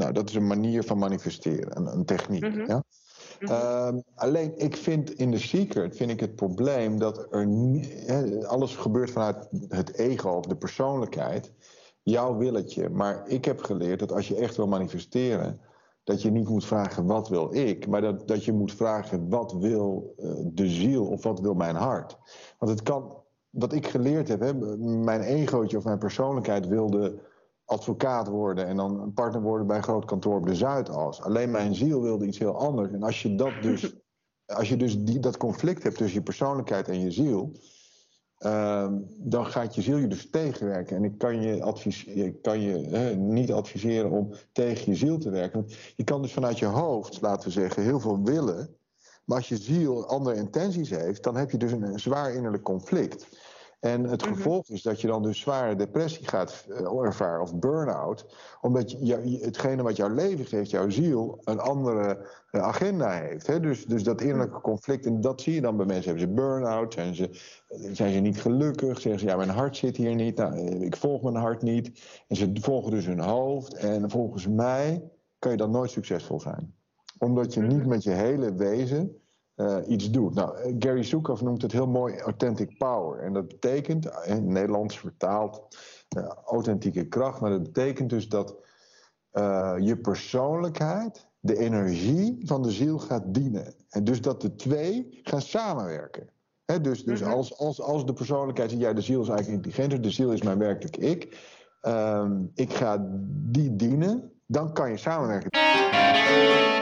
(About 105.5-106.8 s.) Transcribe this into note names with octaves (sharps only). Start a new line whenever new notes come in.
C#4 D#4
G3 F4 G4 G5
G#2 G3 C#4 F5
A3 G#4
D3 B3 C#4 C#5
G#4 A4 D#5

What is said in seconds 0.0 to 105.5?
Nou, dat is een manier van manifesteren, een, een techniek. Mm -hmm. ja? Um, alleen ik vind in The Secret vind ik het probleem dat er he, alles gebeurt vanuit het ego of de persoonlijkheid, jouw willetje. Maar ik heb geleerd dat als je echt wil manifesteren, dat je niet moet vragen wat wil ik, maar dat, dat je moet vragen wat wil uh, de ziel of wat wil mijn hart. Want het kan, wat ik geleerd heb, hè, mijn egootje of mijn persoonlijkheid wilde advocaat worden en dan een partner worden bij een groot kantoor op de Zuidas. Alleen mijn ziel wilde iets heel anders. En als je dat dus, als je dus die, dat conflict hebt tussen je persoonlijkheid en je ziel, uh, dan gaat je ziel je dus tegenwerken. En ik kan je, kan je niet adviseren om tegen je ziel te werken. Want je kan dus vanuit je hoofd, laten we zeggen, heel veel willen. Maar als je ziel andere intenties heeft, dan heb je dus een zwaar innerlijk conflict. En het mhm. gevolg is dat je dan dus zware depressie gaat uh, ervaren of burn-out. Omdat je, hetgene wat jouw leven geeft, jouw ziel, een andere uh, agenda heeft. Hè? Dus, dus dat innerlijke conflict, en dat zie je dan bij mensen. Hebben ze burn-out, zijn ze, zijn ze niet gelukkig, zeggen ze ja mijn hart zit hier niet, nou, eh, ik volg mijn hart niet. En ze volgen dus hun hoofd. En volgens mij kan je dan nooit succesvol zijn. Omdat je niet mhm. met je hele wezen uh, iets doet. Nou, Gary Zukav noemt het heel mooi authentic power. En dat betekent, in het Nederlands vertaald, uh, authentieke kracht. Maar dat betekent dus dat uh, je persoonlijkheid de energie van de ziel gaat dienen. En dus dat de twee gaan samenwerken. He, dus dus -hmm. als, als, als de persoonlijkheid zegt, ja, de ziel is eigenlijk intelligenter, de ziel is mijn werkelijk ik. Um, ik ga die dienen, dan kan je samenwerken.